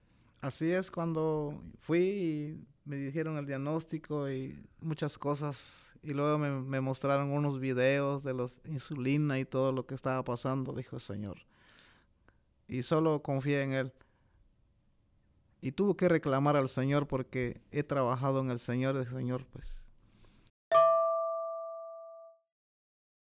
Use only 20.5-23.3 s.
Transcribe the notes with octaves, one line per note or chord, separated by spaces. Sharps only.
E5 D6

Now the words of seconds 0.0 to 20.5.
Así es, cuando fui y me dijeron el diagnóstico y muchas cosas, y luego me, mostraron unos videos de los insulina y todo lo que estaba pasando, dijo el Señor. y solo confié en Él. Y tuve que reclamar al Señor porque he trabajado en el Señor, el Señor, pues,